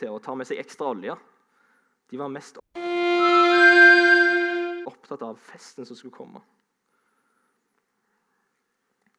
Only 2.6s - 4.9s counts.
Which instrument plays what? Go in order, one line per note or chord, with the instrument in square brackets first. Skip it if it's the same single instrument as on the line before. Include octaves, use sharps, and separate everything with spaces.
[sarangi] F4
[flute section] E6
G6